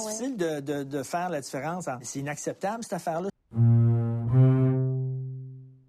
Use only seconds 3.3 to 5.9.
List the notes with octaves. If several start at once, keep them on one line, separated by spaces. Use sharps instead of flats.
A#2
C3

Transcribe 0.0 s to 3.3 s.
difficile de, de- de faire la différence. C'est inacceptable, cette affaire-là.